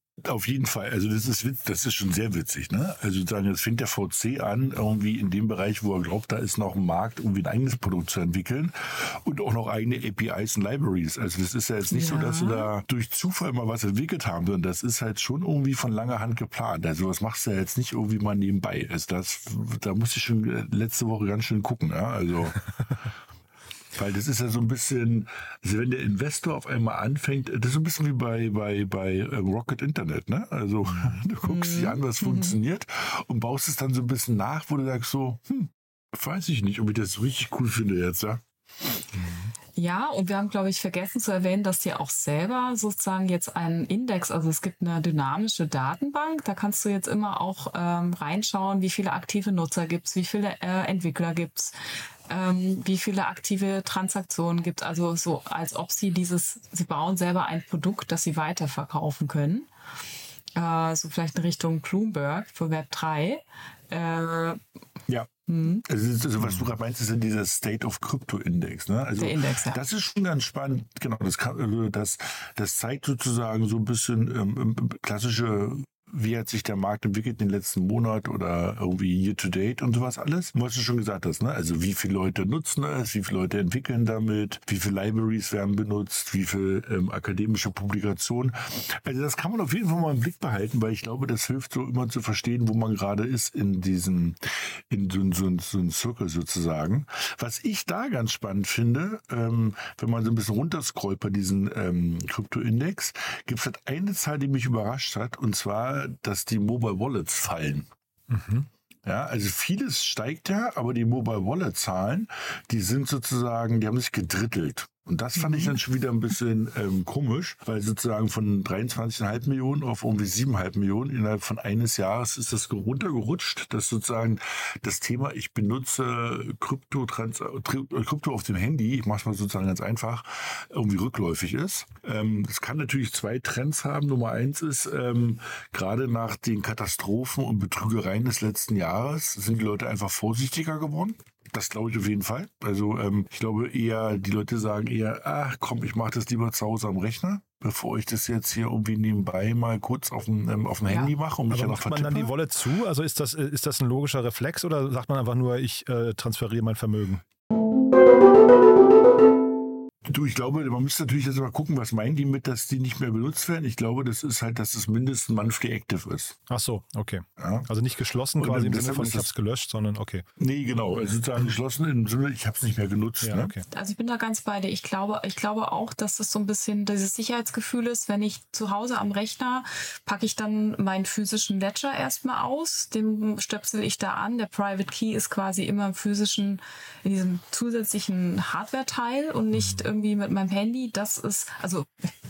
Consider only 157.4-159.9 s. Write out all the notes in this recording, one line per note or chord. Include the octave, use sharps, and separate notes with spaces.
A3
C4
F#4 C5
B4
B3
G4
B3 A4
B4
F#4
A4
C4 G4
A4
E4
B4
C4 A4